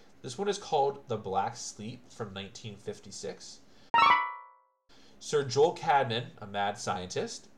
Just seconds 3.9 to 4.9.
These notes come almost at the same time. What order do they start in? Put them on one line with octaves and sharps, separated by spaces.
A#5 E6 C#6 D6 B5